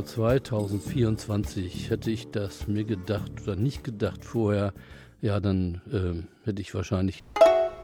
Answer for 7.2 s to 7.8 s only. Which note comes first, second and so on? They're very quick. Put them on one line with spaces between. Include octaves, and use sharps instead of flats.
G#4 E5 F#4